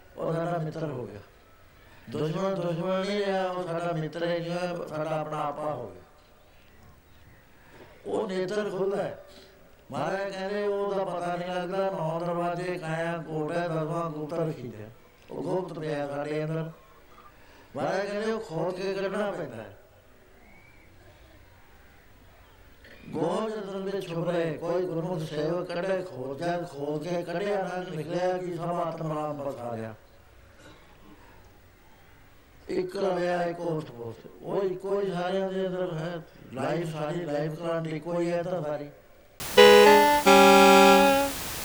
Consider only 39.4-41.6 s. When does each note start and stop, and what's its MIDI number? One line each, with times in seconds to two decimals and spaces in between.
39.58 40.03 56
39.58 39.84 71
39.86 40.18 62
40.26 41.13 55
40.26 41.27 61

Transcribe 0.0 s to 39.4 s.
ਉਹ ਸਾਡਾ ਮਿੱਤਰ ਹੋ ਗਿਆ। ਦੁਸ਼ਮਣ ਦੁਸ਼ਮਣ ਨਹੀਂ ਰਿਹਾ, ਉਹ ਸਾਡਾ ਮਿੱਤਰ ਹੈ ਜਿਹੜਾ ਸਾਡਾ ਆਪਣਾ ਆਪਾ ਹੋ ਗਿਆ। ਉਹ ਨੇਤਰ ਖੁੱਲਦਾ ਹੈ। ਮਹਾਰਾਜ ਕਹਿੰਦੇ, ਉਹਦਾ ਪਤਾ ਨਹੀਂ ਲੱਗਦਾ, ਨੌ ਦਰਵਾਜ਼ੇ ਕਾਇਆ ਕੋਟ ਹੈ, ਦਸਵਾਂ ਗੁਪਤ ਰੱਖੀ ਹੈ। ਉਹ ਗੁਪਤ ਪਿਆ ਸਾਡੇ ਅੰਦਰ। ਮਹਾਰਾਜ ਕਹਿੰਦੇ, ਉਹ ਖੋਲ ਕੇ ਕੱਢਣਾ ਪੈਂਦਾ ਹੈ। ਗੋਜ ਅੰਦਰ ਵਿੱਚ ਛੁਪ ਰਹੇ, ਕੋਈ ਗੁਰਮੁਖ ਸੇਵਕ ਕੱਢੇ ਖੋਲ ਜਾ ਖੋਲ ਕੇ ਕੱਢਿਆ ਨਾ ਨਿਕਲਿਆ ਕਿ ਸਭ ਆਤਮ ਨਾਮ ਬਸਾ ਗਿਆ ਇੱਕ ਰਵਿਆ ਇੱਕ ਹੋਸਟ ਹੋਸਟ ਉਹ ਕੋਈ ਸਾਰਿਆਂ ਦੇ ਅੰਦਰ ਹੈ। ਲਾਈਫ ਸਾਰੀ ਲਾਈਫ ਕਰਾਂਟ ਕੋਈ ਹੈ ਤਾਂ ਸਾਰੀ।